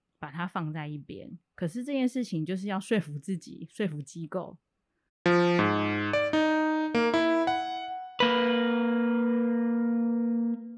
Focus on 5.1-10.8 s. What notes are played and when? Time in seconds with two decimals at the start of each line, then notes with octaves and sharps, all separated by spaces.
5.26 F3
5.59 G#2
6.13 D5
6.33 D#4
6.95 A#3
7.14 E4
7.47 F#5
8.20 A#3 B4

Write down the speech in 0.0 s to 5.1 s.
把它放在一边。可是这件事情就是要说服自己，说服机构，